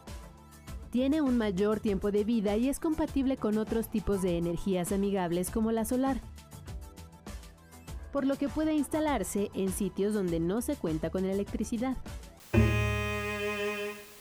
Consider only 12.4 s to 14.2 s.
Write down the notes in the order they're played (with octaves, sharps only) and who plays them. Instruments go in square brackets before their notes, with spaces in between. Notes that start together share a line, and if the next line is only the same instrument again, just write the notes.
[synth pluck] D2 A2 [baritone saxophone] G#3